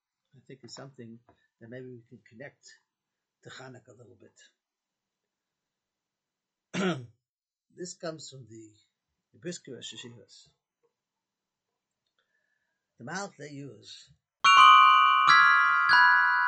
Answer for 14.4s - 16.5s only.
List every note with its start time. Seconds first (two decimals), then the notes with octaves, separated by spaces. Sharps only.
14.44 C#6 E6 F#6 D7 F7
14.57 C6 D#6 D7 F#7
15.28 D6 E6 F6 G#6 B6
15.89 B5 F#6 G#6